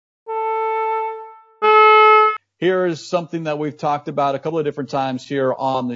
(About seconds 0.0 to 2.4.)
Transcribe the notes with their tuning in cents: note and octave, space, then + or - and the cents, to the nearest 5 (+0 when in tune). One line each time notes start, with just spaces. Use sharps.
A4 +10
A4 -35